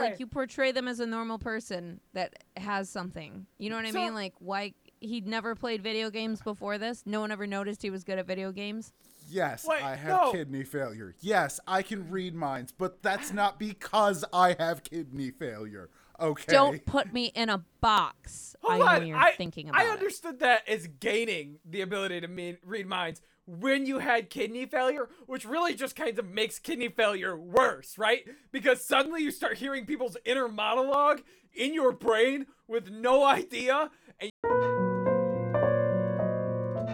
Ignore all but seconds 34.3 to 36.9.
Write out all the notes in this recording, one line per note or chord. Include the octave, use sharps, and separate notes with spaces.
A#4
A#2 B4
F#3
A#3 C5
A#2
D5
A#2 C#5
F#3
F#3 D#5
A#2
A3 E5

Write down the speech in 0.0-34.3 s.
like you portray them as a normal person that has something? You know what i So- mean? Like why he'd never played video games before this? No one ever noticed he was good at video games Yes, Wait, I have no. kidney failure. Yes, I can read minds, but that's not because I have kidney failure. Okay. Don't put me in a box. Hold I know on. you're I, thinking about I it. understood that as gaining the ability to mean, read minds when you had kidney failure, which really just kind of makes kidney failure worse, right? Because suddenly you start hearing people's inner monologue in your brain with no idea, and